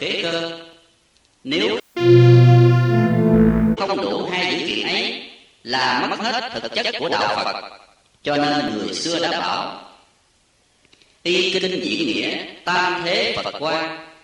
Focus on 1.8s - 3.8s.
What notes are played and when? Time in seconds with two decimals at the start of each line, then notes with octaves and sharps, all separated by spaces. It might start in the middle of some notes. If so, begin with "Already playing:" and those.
1.96 B2 F3 F4
2.91 A#2 E3 A3
3.34 A1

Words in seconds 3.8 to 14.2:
không đủ hai dữ kiện ấy là mất hết thực chất của đạo phật. Cho nên người xưa đã bảo y kinh diễn nghĩa tam thế phật quan,